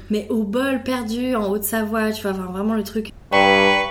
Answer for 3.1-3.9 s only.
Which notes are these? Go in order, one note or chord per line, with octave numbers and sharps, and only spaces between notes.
G2 B4 D5 G5 A#5 C#6